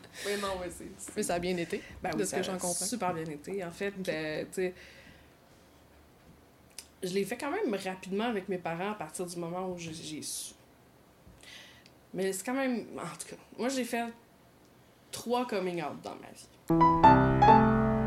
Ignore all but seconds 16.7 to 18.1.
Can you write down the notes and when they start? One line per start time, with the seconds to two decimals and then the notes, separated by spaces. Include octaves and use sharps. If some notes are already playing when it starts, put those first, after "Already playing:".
Already playing: E3
16.81 B5
17.03 C2 A5
17.42 G#5
17.48 A3 A5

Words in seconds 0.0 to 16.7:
Mais non, mais c'est... c'est- Mais ça a bien été, Ben de oui, ce ça que j'en comprends. super bien été. En fait, euh, tu sais, je l'ai fait quand même rapidement avec mes parents à partir du moment où j'ai- su. Mais c'est quand même... En tout cas, moi, j'ai fait trois coming out dans ma vie.